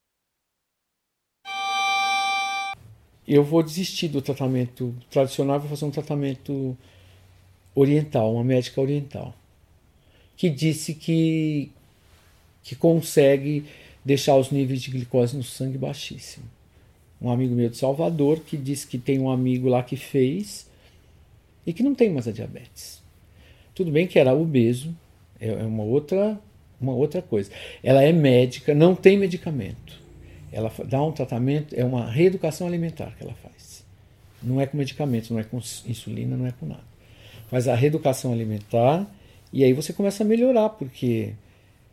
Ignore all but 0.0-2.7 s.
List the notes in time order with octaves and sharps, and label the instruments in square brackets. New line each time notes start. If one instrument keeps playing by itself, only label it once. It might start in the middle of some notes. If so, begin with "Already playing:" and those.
[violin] G5 D6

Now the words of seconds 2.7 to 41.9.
eu vou desistir do tratamento tradicional vou fazer um tratamento oriental, uma médica oriental, que disse que, que consegue deixar os níveis de glicose no sangue baixíssimo. Um amigo meu de Salvador que disse que tem um amigo lá que fez e que não tem mais a diabetes. Tudo bem que era obeso, é, é uma outra, uma outra coisa. Ela é médica, não tem medicamento. Ela dá um tratamento, é uma reeducação alimentar que ela faz. Não é com medicamento, não é com insulina, não é com nada faz a reeducação alimentar e aí você começa a melhorar, porque